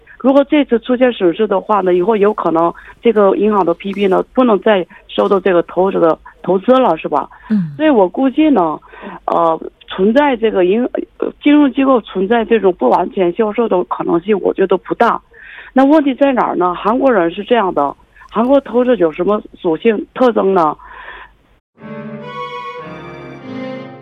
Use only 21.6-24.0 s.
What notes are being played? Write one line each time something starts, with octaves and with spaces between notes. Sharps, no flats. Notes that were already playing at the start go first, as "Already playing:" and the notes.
D#2 D3 G#3 A3
B4 C#6
C#2 C3 D#3 F3 D6
A#2 C#3 F3 G#3 C4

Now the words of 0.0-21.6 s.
如果这次出现损失的话呢，以后有可能 这个银行的 P P 呢不能再收到这个投资的投资了，是吧？嗯，所以我估计呢，呃。存在这个银金融机构存在这种不完全销售的可能性，我觉得不大。那问题在哪儿呢？韩国人是这样的，韩国投资有什么属性特征呢？